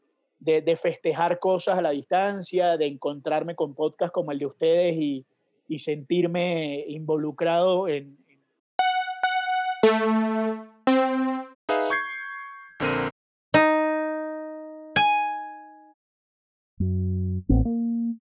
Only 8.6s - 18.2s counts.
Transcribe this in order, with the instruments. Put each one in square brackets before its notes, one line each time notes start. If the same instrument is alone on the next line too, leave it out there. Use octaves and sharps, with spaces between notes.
[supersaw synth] F#5
F#5
A3
C4
[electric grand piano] D#4 G#4 B4 E5 F5
C#6 G6 G#6 C7
A#1 D3 C4 A#4 D#7
[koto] D#4
G#5
[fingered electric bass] F#2
A1 B3 C4
A#3